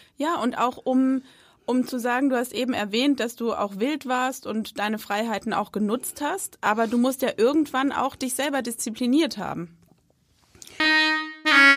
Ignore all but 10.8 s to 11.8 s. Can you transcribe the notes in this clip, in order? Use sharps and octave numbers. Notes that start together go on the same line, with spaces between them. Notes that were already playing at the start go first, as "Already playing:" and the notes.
Already playing: D#4
D#4
C#4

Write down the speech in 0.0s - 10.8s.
Ja, und auch um um zu sagen, du hast eben erwähnt, dass du auch wild warst und deine Freiheiten auch genutzt hast, aber du musst ja irgendwann auch dich selber diszipliniert haben.